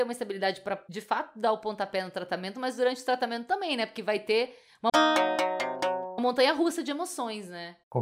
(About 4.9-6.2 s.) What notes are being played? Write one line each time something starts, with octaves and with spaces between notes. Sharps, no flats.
A#3 D#4
F#3
F#3
C3
F#3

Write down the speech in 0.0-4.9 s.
uma estabilidade para de fato dar o pontapé no tratamento, mas durante o tratamento também, né? Porque vai ter uma